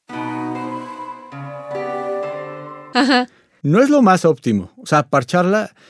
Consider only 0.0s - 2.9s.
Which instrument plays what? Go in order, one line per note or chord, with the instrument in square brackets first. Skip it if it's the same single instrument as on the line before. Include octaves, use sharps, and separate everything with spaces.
[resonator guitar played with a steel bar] B2 B3 [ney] D#4
[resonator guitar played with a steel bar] C5 [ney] B5
[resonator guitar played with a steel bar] C#3 [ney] D5
[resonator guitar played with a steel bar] B3 G4
D3 C5